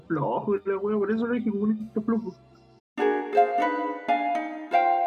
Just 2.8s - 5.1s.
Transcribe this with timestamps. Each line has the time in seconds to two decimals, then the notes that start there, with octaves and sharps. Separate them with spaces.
2.97 D4 F#4 G#4 A#4
3.33 G#4 C5 F5
3.58 D4 D#4 B4
4.08 D4 D5 F5 G#5
4.35 D#4
4.71 F4 C5 F5 G5